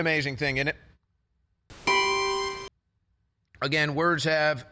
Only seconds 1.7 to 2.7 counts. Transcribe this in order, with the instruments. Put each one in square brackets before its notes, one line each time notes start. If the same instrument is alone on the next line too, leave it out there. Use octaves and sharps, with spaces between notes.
[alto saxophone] G4 [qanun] B5 [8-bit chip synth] C6 [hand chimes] D7